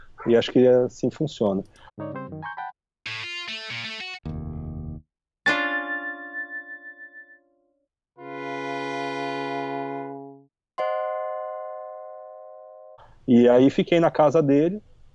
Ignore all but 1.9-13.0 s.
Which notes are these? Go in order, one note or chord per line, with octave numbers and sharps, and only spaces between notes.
G#2 D3 D#4 C#5 D5
C#3 G3 C4 C5
F#2 D#3
G#5 A#5 C6 C#6 G6
F#5 G5 A5 B5
A2
F4
A3
A#2
A3
F#4
F1 D#2
C#4 D4 F4 A6
C#3 F4 B4
C5 D#5 F#5 C6